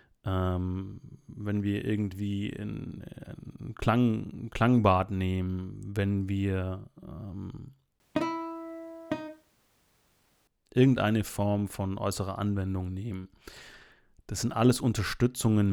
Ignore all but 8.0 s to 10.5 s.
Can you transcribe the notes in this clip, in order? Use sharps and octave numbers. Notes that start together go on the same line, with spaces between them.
D#4
E4
D#4